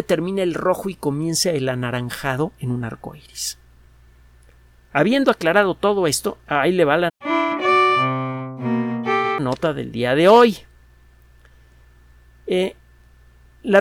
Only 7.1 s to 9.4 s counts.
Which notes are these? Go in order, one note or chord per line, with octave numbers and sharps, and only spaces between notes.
D4 E4
F#4 D5
C3
B2 A#3
G4 A4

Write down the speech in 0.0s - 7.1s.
termina el rojo y comienza el anaranjado en un arco iris. Habiendo aclarado todo esto, ahí le va la